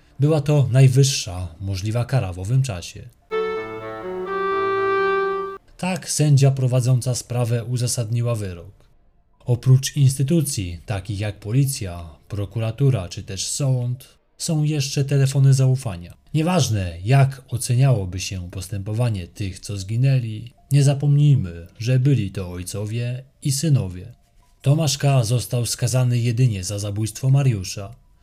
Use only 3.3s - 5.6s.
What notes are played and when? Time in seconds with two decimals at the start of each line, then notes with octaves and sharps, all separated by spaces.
3.31 F#3 A4
3.55 A2
3.79 A2
4.03 F#3
4.26 F#3 G4
4.50 A2
4.74 A2
4.97 F#3
5.21 F#3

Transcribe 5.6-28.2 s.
Tak sędzia prowadząca sprawę uzasadniła wyrok. Oprócz instytucji takich jak policja, prokuratura czy też sąd, są jeszcze telefony zaufania. Nieważne, jak oceniałoby się postępowanie tych, co zginęli, nie zapomnijmy, że byli to ojcowie i synowie. Tomasz K. został skazany jedynie za zabójstwo Mariusza.